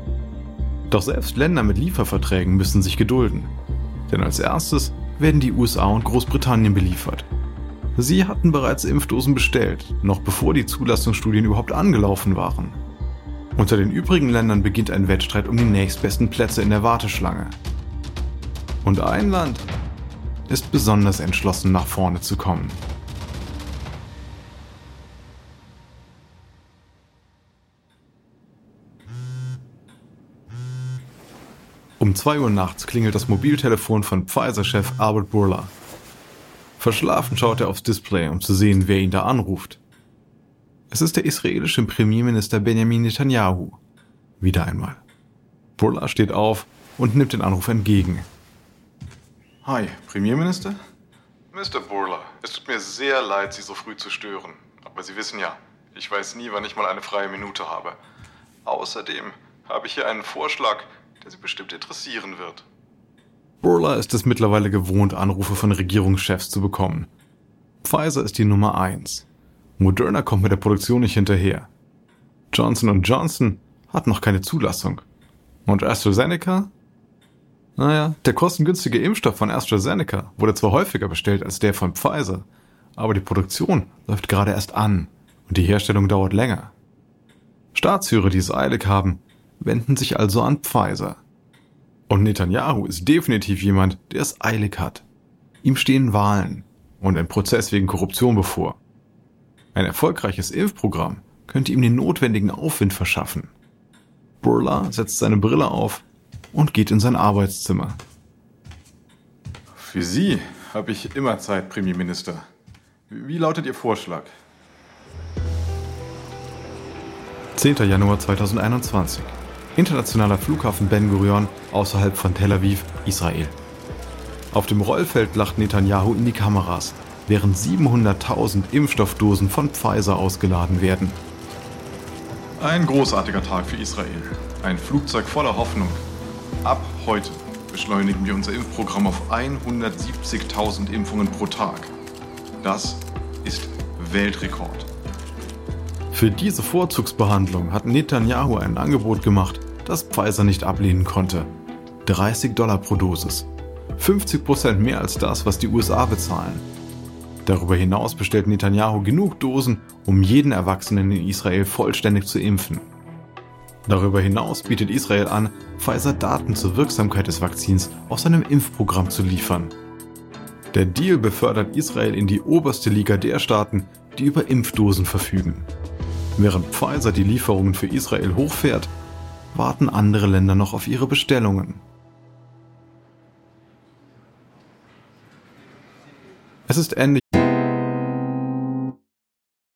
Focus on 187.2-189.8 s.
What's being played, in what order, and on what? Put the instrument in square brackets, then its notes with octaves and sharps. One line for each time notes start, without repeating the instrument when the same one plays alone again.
[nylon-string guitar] C3 G#3 B3 C4 E4